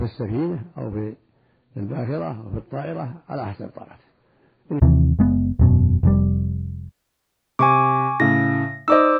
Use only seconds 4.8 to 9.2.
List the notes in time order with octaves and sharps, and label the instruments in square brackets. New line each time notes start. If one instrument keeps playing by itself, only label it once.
[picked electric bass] D#2 C3 E3
F#1 G#3 B3
E1 F#2 B2
F1 F2 G3
[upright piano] C3 [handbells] G#5 C#6 D6
[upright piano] A2 C#3 [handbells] A#6
[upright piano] D#4 D5 D#5 [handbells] C5 D6 E6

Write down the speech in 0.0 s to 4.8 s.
السفينة أو في الباخرة أو في الطائرة على حسب طاقته. إن